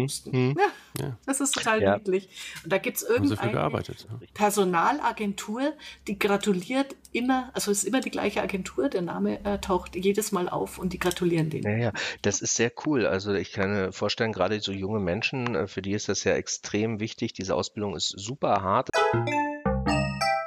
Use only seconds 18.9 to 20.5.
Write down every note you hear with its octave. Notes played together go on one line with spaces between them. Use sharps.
G#4 A4 B4 E5 G#5
A#2
D4 A5
C2
C#2 G2 D#5 A#5 E7
E5 G5